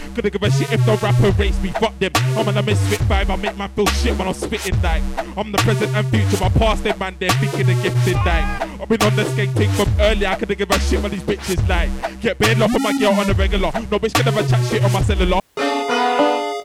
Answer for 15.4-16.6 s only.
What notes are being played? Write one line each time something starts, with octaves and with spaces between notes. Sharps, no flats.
A3 B3 C#4 G#4 F5
A3 B3 A#4 B4
D4